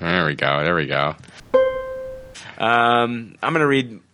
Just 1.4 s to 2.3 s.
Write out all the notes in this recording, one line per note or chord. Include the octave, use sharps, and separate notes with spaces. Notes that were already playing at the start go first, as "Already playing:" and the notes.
C5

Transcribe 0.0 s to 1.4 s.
There we go. There we go.